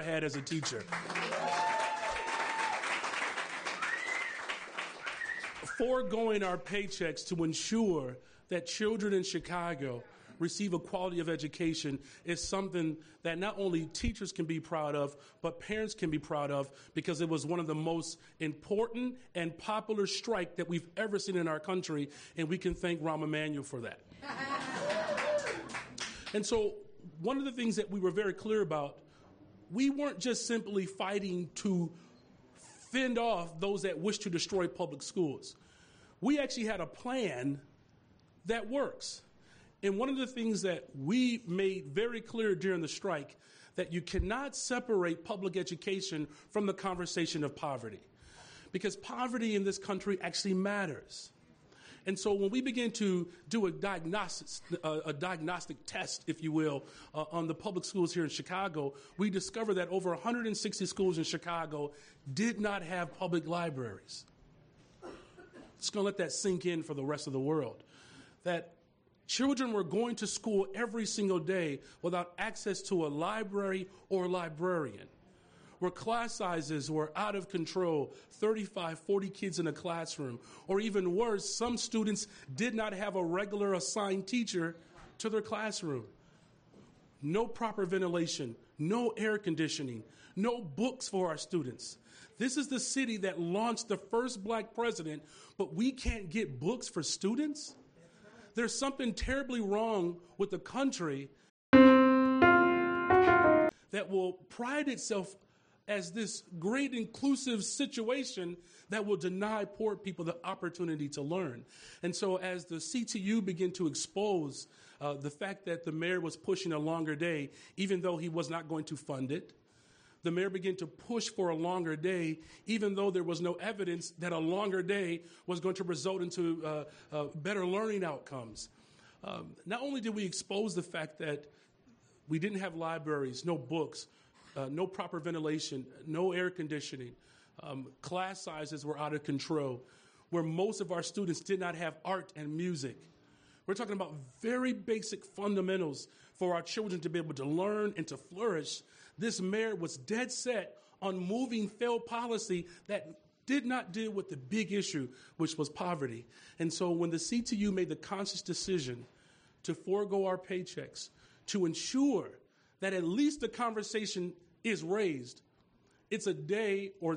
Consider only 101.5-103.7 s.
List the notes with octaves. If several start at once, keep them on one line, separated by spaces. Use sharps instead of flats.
C4
F4
F#4
F4
D#4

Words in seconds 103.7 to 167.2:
that will pride itself as this great inclusive situation that will deny poor people the opportunity to learn. And so, as the CTU began to expose uh, the fact that the mayor was pushing a longer day, even though he was not going to fund it, the mayor began to push for a longer day, even though there was no evidence that a longer day was going to result into uh, uh, better learning outcomes. Um, not only did we expose the fact that we didn't have libraries, no books, uh, no proper ventilation, no air conditioning, um, class sizes were out of control, where most of our students did not have art and music. We're talking about very basic fundamentals for our children to be able to learn and to flourish. This mayor was dead set on moving failed policy that did not deal with the big issue, which was poverty. And so when the CTU made the conscious decision to forego our paychecks, to ensure that at least the conversation is raised, it's a day or